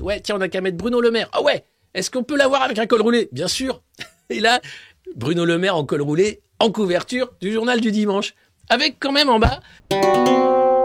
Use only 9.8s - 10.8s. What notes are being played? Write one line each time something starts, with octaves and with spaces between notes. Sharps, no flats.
G3
F#4
B3
C4